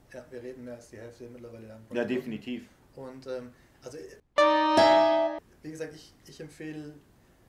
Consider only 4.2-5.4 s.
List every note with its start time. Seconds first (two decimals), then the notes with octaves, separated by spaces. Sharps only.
4.38 D#4 D5
4.77 E5 G#5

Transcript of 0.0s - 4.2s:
Ja, wir reden mehr als die Hälfte mittlerweile an. Ja, definitiv. Und ähm, also